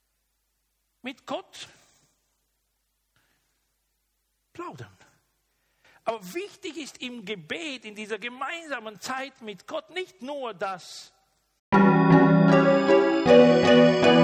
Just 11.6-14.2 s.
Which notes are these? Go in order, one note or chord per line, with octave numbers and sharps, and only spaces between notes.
E3 G3 C#4 F#4
E3 G3 C#4 F#4
C#4 E4 G4 C#5
C#4 E4 G4 C#5
E3 B3 F#4 B4 D5
E3 B3 F#4 B4 D5
E3 B3 E4 B4 D5